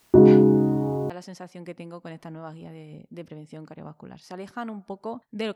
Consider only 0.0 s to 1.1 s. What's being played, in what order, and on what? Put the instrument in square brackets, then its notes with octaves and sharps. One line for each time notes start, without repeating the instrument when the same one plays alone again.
[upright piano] C#3 G#3 D#4 F#4